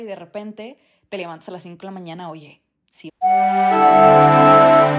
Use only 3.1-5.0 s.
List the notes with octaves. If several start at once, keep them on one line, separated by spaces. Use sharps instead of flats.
G3 F#5
D3 C4 E4 A4 E5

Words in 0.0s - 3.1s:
de repente te levantas a las 5 de la mañana, oye, si